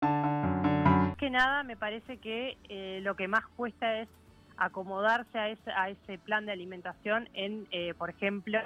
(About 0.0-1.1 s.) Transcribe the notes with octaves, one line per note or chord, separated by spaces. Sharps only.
D3 A5
D3
F#2
D3
F#2 B5